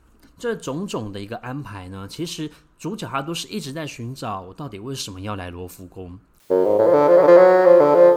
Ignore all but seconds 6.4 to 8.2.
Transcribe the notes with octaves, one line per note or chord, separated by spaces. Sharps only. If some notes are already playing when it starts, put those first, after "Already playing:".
F#2
G#2
A2
F3
D3
F3
F#3
D3
F3
F#3
F3
D3
F3